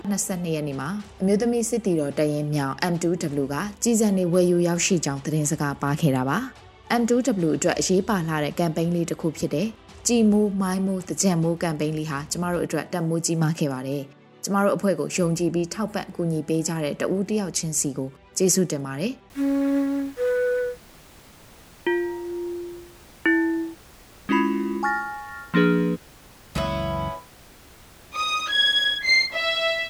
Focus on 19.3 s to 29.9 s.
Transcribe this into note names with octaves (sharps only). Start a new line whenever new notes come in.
C#4
B4
F4
E4
G#3 C#4 E4 F4 B5
G#5 C#6 F6 A6 A#6
F3 A#3 D4 G#4 B4
F#1 C#2 E3 B3 C#4 E4
D#6
G#6
C7
E5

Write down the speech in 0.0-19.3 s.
22ရက်နေ့မှာ အမျိုးသမီးစစ်တီတော်တရင်မြောင် M2W ကကြီးစံနေဝယ်ယူရောက်ရှိကြောင်းသတင်းစကားပါခဲ့တာပါ။ M2W အတွက်အရေးပါလာတဲ့ကမ်ပိန်းလေးတစ်ခုဖြစ်တဲ့ ကြည်မိုးမိုင်းမိုးတကြံမိုးကမ်ပိန်းလေးဟာကျမတို့အတွက်တက်မိုးကြီးမားခဲ့ပါတယ်။ကျမတို့အဖွဲ့ကိုယုံကြည်ပြီးထောက်ပံ့ကူညီပေးကြတဲ့တဦးတယောက်ချင်းစီကိုကျေးဇူးတင်ပါတယ်။